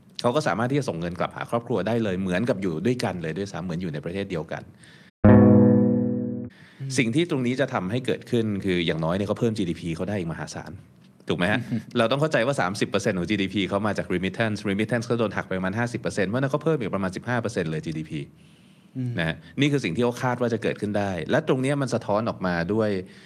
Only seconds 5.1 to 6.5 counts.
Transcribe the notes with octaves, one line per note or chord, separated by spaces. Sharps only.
G#2 B2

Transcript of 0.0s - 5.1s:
เขาก็สามารถที่จะส่งเงินกลับหาครอบครัวได้เลยเหมือนกับอยู่ด้วยกันเลยด้วยซ้ำเหมือนอยู่ในประเทศเดียวกัน